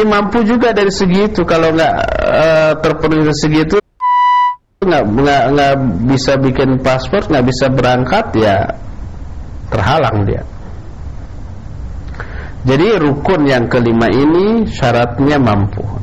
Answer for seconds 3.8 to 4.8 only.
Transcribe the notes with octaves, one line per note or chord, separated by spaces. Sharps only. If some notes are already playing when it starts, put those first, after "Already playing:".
B5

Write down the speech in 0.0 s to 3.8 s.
mampu juga dari segi itu kalau nggak e, terpenuhi dari segi itu